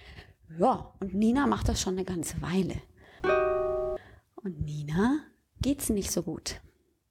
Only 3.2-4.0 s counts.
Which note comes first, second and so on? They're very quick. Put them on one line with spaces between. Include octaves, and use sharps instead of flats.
F#4 G4 D#5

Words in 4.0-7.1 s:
Und Nina geht's nicht so gut.